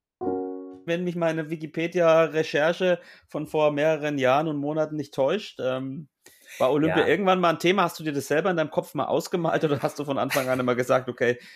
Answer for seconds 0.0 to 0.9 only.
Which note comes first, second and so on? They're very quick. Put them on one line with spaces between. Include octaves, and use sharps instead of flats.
F#4 A#4 C#4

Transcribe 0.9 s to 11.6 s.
wenn mich meine Wikipedia-Recherche von vor mehreren Jahren und Monaten nicht täuscht. Ähm, war Olympia ja. irgendwann mal ein Thema? Hast du dir das selber in deinem Kopf mal ausgemalt oder hast du von Anfang an immer gesagt, okay,